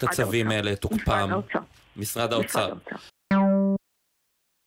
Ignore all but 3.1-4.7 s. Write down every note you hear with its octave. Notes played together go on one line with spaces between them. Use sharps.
G3